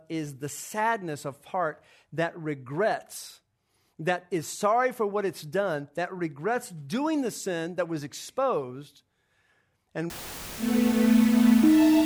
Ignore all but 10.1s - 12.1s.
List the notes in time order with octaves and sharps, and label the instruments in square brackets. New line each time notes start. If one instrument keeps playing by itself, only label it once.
[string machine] A3 B3
[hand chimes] D#4 [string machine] E5 A5 A#5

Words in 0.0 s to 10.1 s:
is the sadness of heart that regrets, that is sorry for what it's done, that regrets doing the sin that was exposed, and